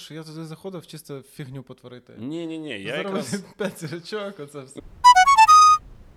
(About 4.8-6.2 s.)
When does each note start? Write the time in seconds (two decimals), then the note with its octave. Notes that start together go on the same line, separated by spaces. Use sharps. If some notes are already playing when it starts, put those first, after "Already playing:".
5.04 B5
5.15 F#5
5.26 C#6
5.37 A5
5.48 D#6